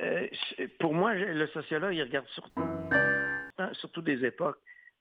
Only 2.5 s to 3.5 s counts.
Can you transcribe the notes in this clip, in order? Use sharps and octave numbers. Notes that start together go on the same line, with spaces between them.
F#2 E3
C#2 D5 G6 A6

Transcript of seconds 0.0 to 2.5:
pour moi, le sociologue, il regarde